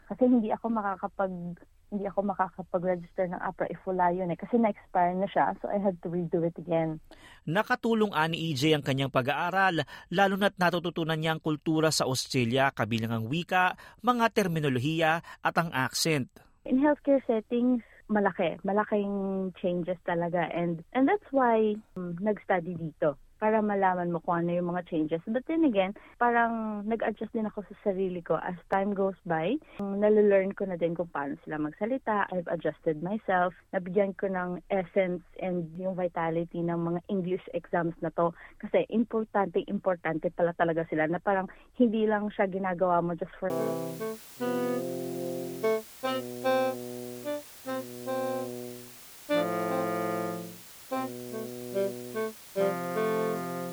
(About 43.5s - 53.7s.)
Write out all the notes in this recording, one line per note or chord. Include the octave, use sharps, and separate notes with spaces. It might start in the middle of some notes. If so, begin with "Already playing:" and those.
Already playing: C3 E3
A3
A3
C3 F3 B3
A3
B2 C4
C4
D4
B2 C4
C4
A2 F3 D4
C4
B2 C4
A3
G3
A3
C3 F3 G3
A3